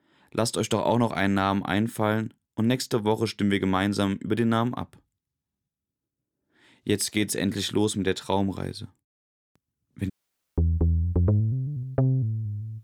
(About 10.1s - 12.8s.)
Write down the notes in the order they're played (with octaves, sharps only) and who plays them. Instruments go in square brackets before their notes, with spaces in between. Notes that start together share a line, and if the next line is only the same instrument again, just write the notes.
[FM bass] E2
E2
F2
F2
G#2
A2
C3
D3
B2
C3
C3
A2
G#2
A2